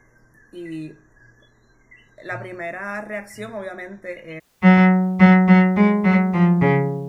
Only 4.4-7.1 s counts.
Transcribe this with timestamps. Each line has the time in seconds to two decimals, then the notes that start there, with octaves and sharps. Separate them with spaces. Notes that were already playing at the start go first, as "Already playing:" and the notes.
4.63 F#3
5.20 F#3
5.48 F#3
5.76 G#3
6.04 F#3
6.33 F3
6.61 C#3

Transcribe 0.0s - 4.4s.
y la primera reacción obviamente